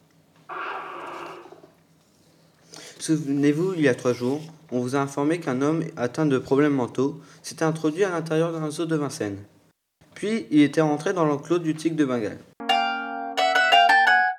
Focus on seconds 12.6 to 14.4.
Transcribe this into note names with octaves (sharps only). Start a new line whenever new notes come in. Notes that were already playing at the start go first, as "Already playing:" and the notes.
Already playing: A#3 C#4
F5 G5
E5 F#5
E5 F#5
F5 G5
G5 A5
F#5 G#5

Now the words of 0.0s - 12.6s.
Souvenez-vous, il y a trois jours, on vous a informé qu'un homme atteint de problèmes mentaux s'était introduit à l'intérieur d'un zoo de Vincennes. Il était rentré dans l'enclos du tigre de Bengale.